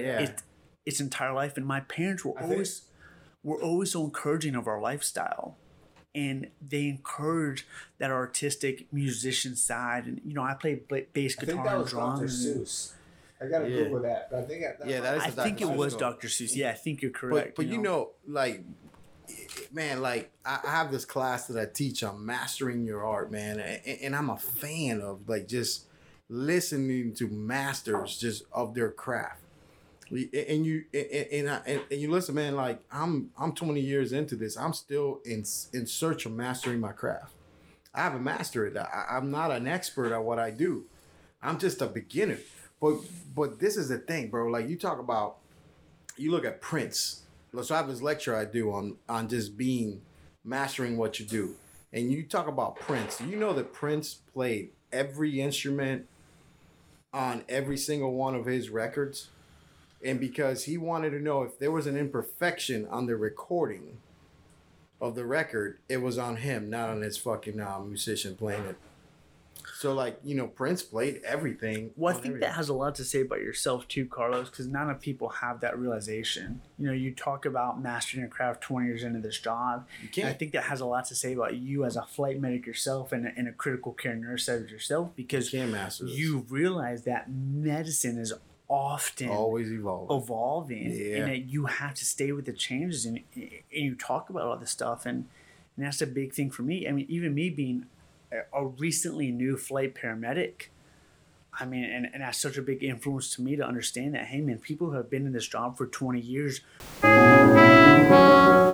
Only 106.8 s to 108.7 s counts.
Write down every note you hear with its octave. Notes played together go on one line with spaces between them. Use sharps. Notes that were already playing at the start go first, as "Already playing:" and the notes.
A2 G#4
B2
C#3
A2
B2 E4
C#3
D3
E3
F#3 C#4
F#3
F#3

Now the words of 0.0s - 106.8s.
Yeah. It, its entire life, and my parents were I think- always were always so encouraging of our lifestyle and they encourage that artistic musician side. And you know, I play ba- bass I guitar think that and was Dr. drums. and- Seuss. I gotta Yeah. Google that, but I think that, that Yeah, that is I think Dr. it Seuss was song. Dr. Seuss. Yeah, I think you're But correct. but you know, like, man, like I I have this class that I teach on mastering your art, man, and, and I'm a fan of like just listening to masters just of their craft. And you and, and, I- and, you listen, man. Like I'm I'm 20 years into this. I'm still in in search of mastering my craft. I haven't mastered it. I'm not an expert at what I do. I'm just a beginner. But but this is the thing, bro. Like you talk about, you look at Prince. Have this lecture I do on on just being mastering what you do, and you talk about Prince. You know that Prince played every instrument on every single one of his records, and because he wanted to know if there was an imperfection on the recording of the record, it was on him, not on his fucking um, musician playing it. So like you know, Prince played everything. Well, I oh, think everything. that has a lot to say about yourself too, Carlos, because not enough people have that realization. You know, you talk about mastering your craft 20 years into this job. You I can't. think that has a lot to say about you as a flight medic yourself and a, and a critical care nurse as yourself, because You can't master this. you realize that medicine is often always evolve. evolving Yeah. and that you have to stay with the changes and, and you talk about all this stuff and, and that's a big thing for me i mean even me being a, a recently new flight paramedic i mean and, and that's such a big influence to me to understand that hey man people who have been in this job for 20 years